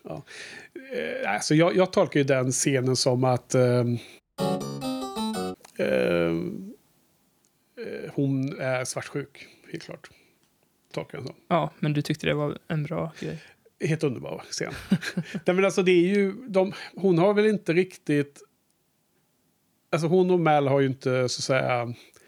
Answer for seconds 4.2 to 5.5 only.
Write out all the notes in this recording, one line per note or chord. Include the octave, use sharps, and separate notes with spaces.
G2 D3 E3 F#3 C#4
C#2 D6
C4 D#4
G4
A3 A4
F#2 E4 F#5